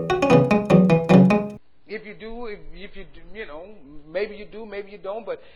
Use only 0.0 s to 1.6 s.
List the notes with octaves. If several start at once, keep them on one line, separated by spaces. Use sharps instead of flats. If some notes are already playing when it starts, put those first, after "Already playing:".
Already playing: E2
F#4
C#4
C#3 E3 B3
G#3
E2 F#3
E3
C#3 E3 F#3
G#3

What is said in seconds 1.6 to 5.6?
if you do, if, if you you know, maybe you do, maybe you don't, but